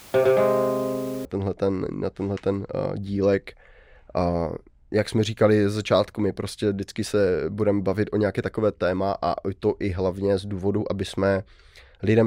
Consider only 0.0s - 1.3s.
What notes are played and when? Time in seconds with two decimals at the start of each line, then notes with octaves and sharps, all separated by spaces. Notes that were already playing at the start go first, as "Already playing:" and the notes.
0.14 C3
0.25 C3
0.37 G#3